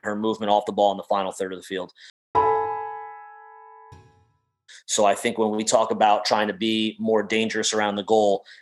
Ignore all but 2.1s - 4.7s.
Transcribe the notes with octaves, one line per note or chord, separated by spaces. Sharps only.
A4 G#5 B5